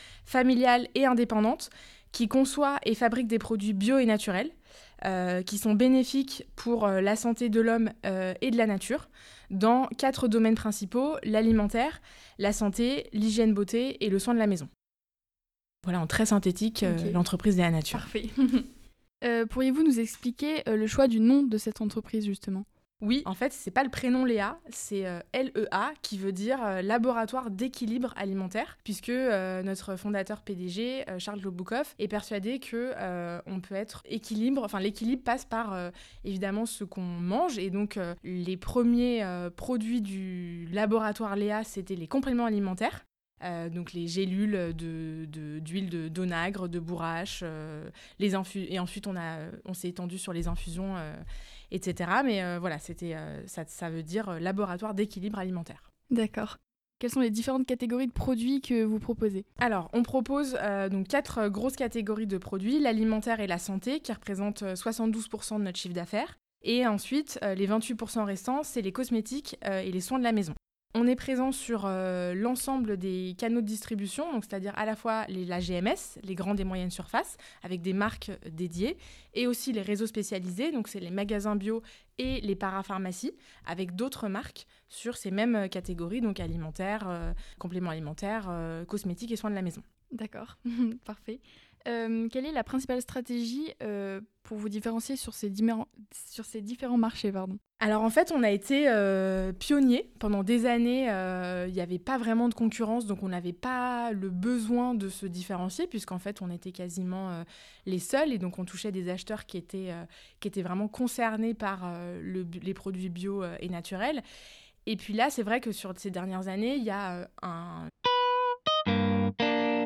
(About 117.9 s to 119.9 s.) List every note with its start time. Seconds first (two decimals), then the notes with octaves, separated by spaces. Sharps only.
118.06 B4
118.67 D#5
118.87 G2 A#3
119.40 A#3 D4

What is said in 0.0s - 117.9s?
familiale et indépendante qui conçoit et fabrique des produits bio et naturels euh, qui sont bénéfiques pour euh, la santé de l'homme et de la nature dans quatre domaines principaux, l'alimentaire, la santé, l'hygiène beauté et le soin de la maison. Voilà, en très synthétique, l'entreprise Léa Nature. Parfait. Pourriez-vous nous expliquer le choix du nom de cette entreprise, justement? Oui, en fait, c'est pas le prénom Léa, c'est euh, LEA qui veut dire euh, laboratoire d'équilibre alimentaire, puisque euh, notre fondateur PDG Charles Loboukov est persuadé que on peut être équilibre, enfin l'équilibre passe par évidemment ce qu'on mange et donc les premiers produits du laboratoire Léa, c'était les compléments alimentaires. Donc les gélules d'huile de, d'onagre, de bourrache, les et ensuite on on s'est étendu sur les infusions etc. Mais euh, voilà, c'était, euh, ça, ça veut dire euh, laboratoire d'équilibre alimentaire. D'accord. Quelles sont les différentes catégories de produits que vous proposez? Alors, on propose euh, donc quatre grosses catégories de produits l'alimentaire et la santé, qui représentent euh, 72% de notre chiffre d'affaires. Et ensuite, euh, les 28% restants, c'est les cosmétiques euh, et les soins de la maison. On est présent sur euh, l'ensemble des canaux de distribution, c'est-à-dire à la fois les, la GMS, les grandes et moyennes surfaces, avec des marques euh, dédiées, et aussi les réseaux spécialisés, donc c'est les magasins bio et les parapharmacies, avec d'autres marques sur ces mêmes euh, catégories, donc alimentaires, compléments alimentaires, cosmétiques et soins de la maison. D'accord, parfait. Euh, quelle est la principale stratégie euh, pour vous différencier sur ces, différents- marchés Alors en fait, on a été euh, pionniers pendant des années. euh, Il n'y avait pas vraiment de concurrence, donc on n'avait pas le besoin de se différencier, puisqu'en fait, on était quasiment les seuls, et donc on touchait des acheteurs qui étaient, qui étaient vraiment concernés par les produits bio et naturels. Et puis là, c'est vrai que sur ces dernières années, il y a euh, un-